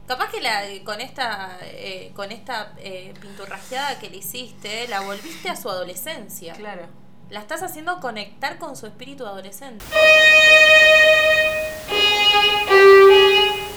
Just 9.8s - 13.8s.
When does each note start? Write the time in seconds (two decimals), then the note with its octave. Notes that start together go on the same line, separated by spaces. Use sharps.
9.95 D#5
11.91 G#4
12.69 G4
13.08 G#4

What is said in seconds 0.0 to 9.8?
Capaz que la, con esta, eh, con esta eh, pinturrajeada que le hiciste, la volviste a su adolescencia. Claro. La estás haciendo conectar con su espíritu adolescente.